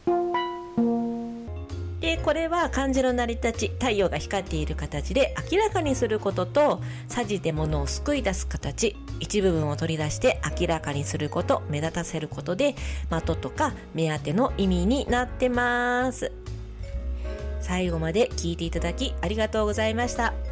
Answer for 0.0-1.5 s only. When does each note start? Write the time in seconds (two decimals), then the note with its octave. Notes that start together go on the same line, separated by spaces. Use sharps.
0.07 F4
0.34 B5
0.78 A#3